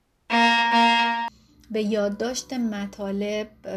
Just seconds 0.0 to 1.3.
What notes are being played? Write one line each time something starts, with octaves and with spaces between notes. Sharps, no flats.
A#3
A#3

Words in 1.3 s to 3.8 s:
به یادداشت مطالب